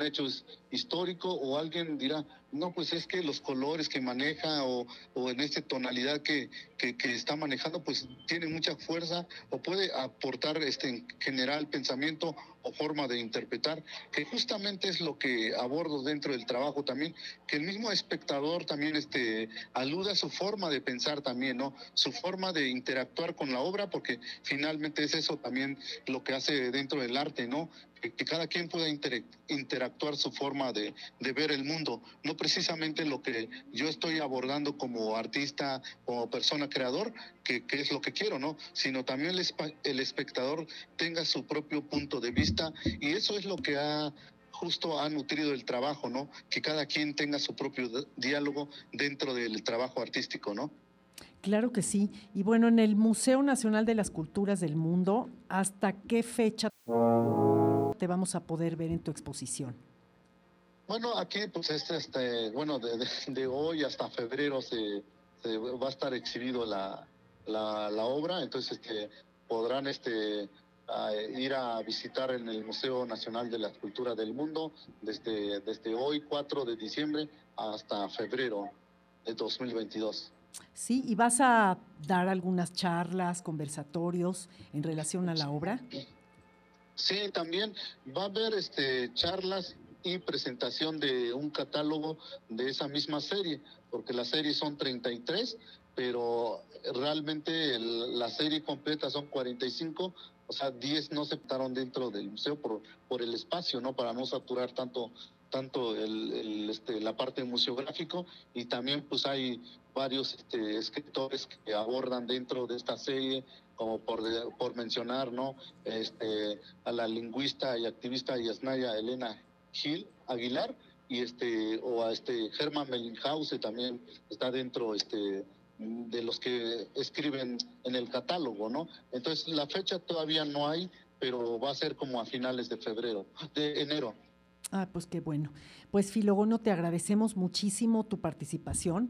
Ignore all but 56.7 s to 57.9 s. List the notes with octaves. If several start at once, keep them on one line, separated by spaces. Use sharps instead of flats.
A#2
A2 C#3 E3 C#4 G#4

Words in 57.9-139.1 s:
te vamos a poder ver en tu exposición? Bueno, aquí pues este, este bueno, de, de, de, hoy hasta febrero se, se, va a estar exhibido la, la, la obra, entonces este, podrán este, a ir a visitar en el Museo Nacional de la Cultura del Mundo desde, desde hoy, 4 de diciembre, hasta febrero de 2022. Sí, y vas a dar algunas charlas, conversatorios en relación a la obra. Sí, también va a haber este, charlas y presentación de un catálogo de esa misma serie, porque la serie son 33, pero realmente el, la serie completa son 45, o sea, 10 no aceptaron dentro del museo por, por el espacio, ¿no? Para no saturar tanto tanto este, la parte museográfico y también pues hay varios este, escritores que abordan dentro de esta serie, como por, por mencionar, ¿no? Este, a la lingüista y activista Yasnaya Elena Gil Aguilar y este o a este Germán Mellinghause también está dentro este de los que escriben en el catálogo, ¿no? Entonces la fecha todavía no hay, pero va a ser como a finales de febrero, de enero. Ah, pues qué bueno. Pues Filogono, te agradecemos muchísimo tu participación.